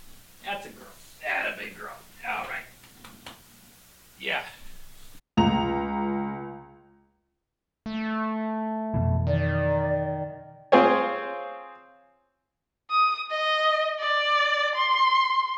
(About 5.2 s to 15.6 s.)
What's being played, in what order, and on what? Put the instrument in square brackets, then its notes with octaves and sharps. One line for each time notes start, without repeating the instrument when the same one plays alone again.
[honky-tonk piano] C#2 A#5 F7
[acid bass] A3
[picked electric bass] F2 B2 E3
[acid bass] D#3 [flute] D5
[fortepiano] C4 F4 G#4 C5 C#5
[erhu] D#6
D#5
D5
C6